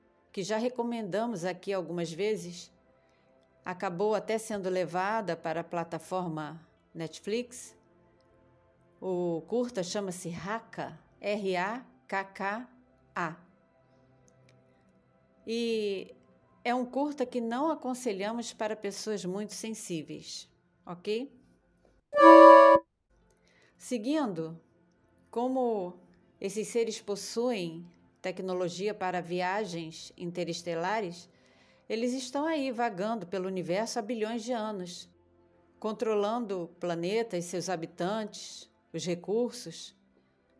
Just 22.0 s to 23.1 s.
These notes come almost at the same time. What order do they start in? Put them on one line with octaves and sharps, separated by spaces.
D5 C#5 E4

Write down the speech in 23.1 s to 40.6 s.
Seguindo, como esses seres possuem tecnologia para viagens interestelares, eles estão aí vagando pelo universo há bilhões de anos, controlando o planeta e seus habitantes, os recursos.